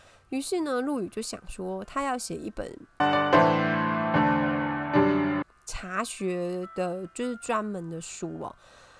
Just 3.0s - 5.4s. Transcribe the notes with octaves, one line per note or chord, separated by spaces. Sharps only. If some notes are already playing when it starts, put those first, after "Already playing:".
Already playing: G1 G2 D3 D5 F#5 A5 C6
D5
A2 E3 A3 D4 C5 E5
E2 D3 A3
F#2 D3 G3 D4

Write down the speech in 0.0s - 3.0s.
于是呢，陆羽就想说，他要写一本。